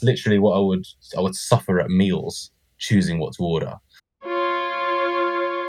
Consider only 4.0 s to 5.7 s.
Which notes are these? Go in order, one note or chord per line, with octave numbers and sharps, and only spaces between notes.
F4 C#5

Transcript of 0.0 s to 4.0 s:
literally what I would I would suffer at meals choosing what to order.